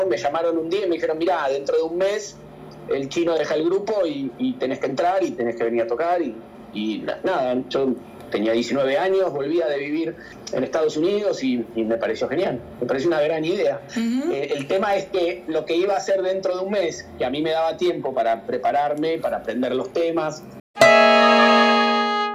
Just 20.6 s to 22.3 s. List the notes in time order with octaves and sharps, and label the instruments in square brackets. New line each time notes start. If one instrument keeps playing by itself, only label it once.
[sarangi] A#3 [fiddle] G#4 [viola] C#5 D#5 [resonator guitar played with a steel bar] E5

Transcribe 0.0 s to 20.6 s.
Me llamaron un día y me dijeron, mira, dentro de un mes el chino deja el grupo y, tenés que entrar y tenés que venir a tocar y, y nada, yo tenía 19 años, volvía de vivir en Estados Unidos y, me pareció genial, me pareció una gran idea. Eh, el tema es que lo que iba a hacer dentro de un mes, que a mí me daba tiempo para prepararme, para aprender los temas,